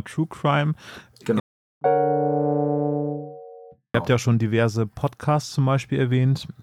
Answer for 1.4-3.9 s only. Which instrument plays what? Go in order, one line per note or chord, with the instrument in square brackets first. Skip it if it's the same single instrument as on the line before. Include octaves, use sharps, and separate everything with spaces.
[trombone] D3 [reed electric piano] A#4 C#5 F#5